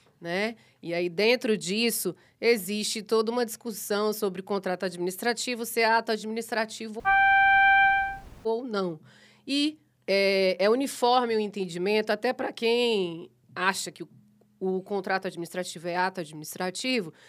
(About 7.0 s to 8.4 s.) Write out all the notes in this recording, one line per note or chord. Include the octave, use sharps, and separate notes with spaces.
G5